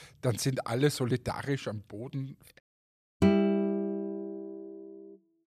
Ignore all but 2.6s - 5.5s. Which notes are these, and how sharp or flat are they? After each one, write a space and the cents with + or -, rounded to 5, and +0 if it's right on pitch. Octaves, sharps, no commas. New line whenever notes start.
G3 +20 E4 +0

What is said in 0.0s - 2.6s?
dann sind alle solidarisch am Boden,